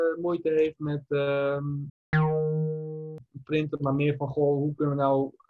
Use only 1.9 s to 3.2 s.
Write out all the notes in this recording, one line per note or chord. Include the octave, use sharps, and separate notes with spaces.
D#3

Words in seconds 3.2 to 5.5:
printen, maar meer van, goh, hoe kunnen we nou,